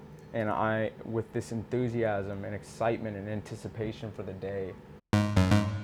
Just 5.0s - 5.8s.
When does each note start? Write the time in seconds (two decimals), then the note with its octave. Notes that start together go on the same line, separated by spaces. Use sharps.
5.13 G#2
5.37 F#2
5.51 G#2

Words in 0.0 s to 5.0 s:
and I with this enthusiasm and excitement and anticipation for the day.